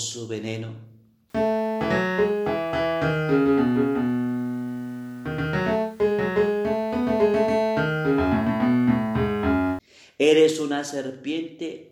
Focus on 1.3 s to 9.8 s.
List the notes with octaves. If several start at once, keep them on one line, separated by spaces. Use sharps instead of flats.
A3
E3
F#3
G#3
E3
E3
D#3
C#3
C#3
B2
C#3
B2
D#3
D#3
F#3
A3
G#3
F#3
G#3
A3
B3
A3
G#3
A3
A3
D#3
C#3
F#2
A2
A2
B2
A2
G#2
F#2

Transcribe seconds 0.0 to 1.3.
su veneno.